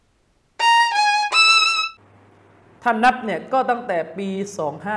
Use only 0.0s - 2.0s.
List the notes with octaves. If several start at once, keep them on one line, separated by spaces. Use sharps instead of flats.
A#5
G#5
E6